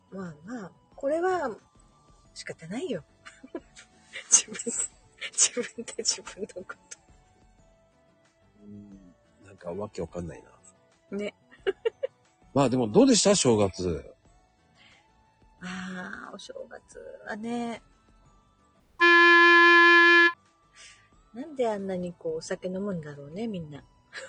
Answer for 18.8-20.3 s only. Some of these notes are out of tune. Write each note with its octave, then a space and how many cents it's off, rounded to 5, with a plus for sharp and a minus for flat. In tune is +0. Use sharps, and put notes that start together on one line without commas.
F4 -30